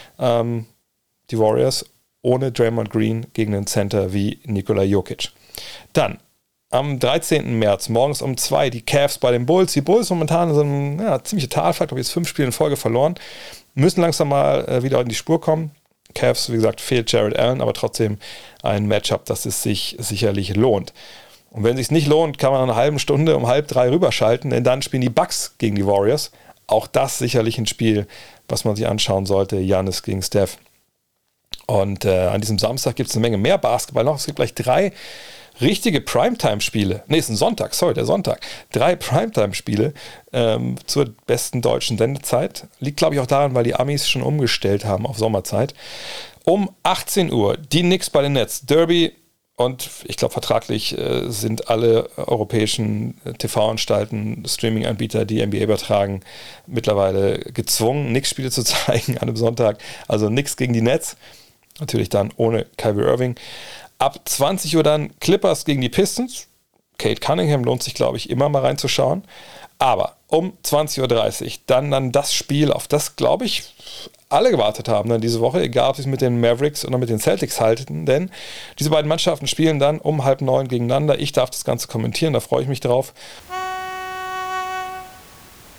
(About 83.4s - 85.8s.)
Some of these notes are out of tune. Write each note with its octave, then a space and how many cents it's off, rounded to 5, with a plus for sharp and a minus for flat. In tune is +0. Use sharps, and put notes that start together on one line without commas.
F#4 +15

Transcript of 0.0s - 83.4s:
Ähm, die Warriors ohne Draymond Green gegen einen Center wie Nikola Jokic. Dann am 13. März morgens um 2 die Cavs bei den Bulls. Die Bulls momentan sind ja, ziemliche Talfahrt, habe jetzt fünf Spiele in Folge verloren. Müssen langsam mal äh, wieder in die Spur kommen. Cavs, wie gesagt, fehlt Jared Allen, aber trotzdem ein Matchup, das es sich sicherlich lohnt. Und wenn es sich nicht lohnt, kann man eine halbe Stunde um halb drei rüberschalten, denn dann spielen die Bucks gegen die Warriors. Auch das sicherlich ein Spiel, was man sich anschauen sollte. Janis gegen Steph. Und äh, an diesem Samstag gibt es eine Menge mehr Basketball noch. Es gibt gleich drei richtige Primetime-Spiele. Nee, ist ein Sonntag, sorry, der Sonntag. Drei Primetime-Spiele ähm, zur besten deutschen Sendezeit. Liegt, glaube ich, auch daran, weil die Amis schon umgestellt haben auf Sommerzeit. Um 18 Uhr die Knicks bei den Nets. Derby und ich glaube, vertraglich äh, sind alle europäischen äh, TV-Anstalten, Streaming-Anbieter, die NBA übertragen, mittlerweile gezwungen, Knicks-Spiele zu zeigen an einem Sonntag. Also Knicks gegen die Nets. Natürlich dann ohne Kyrie Irving. Ab 20 Uhr dann Clippers gegen die Pistons. Kate Cunningham lohnt sich, glaube ich, immer mal reinzuschauen. Aber um 20.30 Uhr dann, dann das Spiel, auf das, glaube ich, alle gewartet haben dann diese Woche, egal ob sie es mit den Mavericks oder mit den Celtics halten, denn diese beiden Mannschaften spielen dann um halb neun gegeneinander. Ich darf das Ganze kommentieren, da freue ich mich drauf.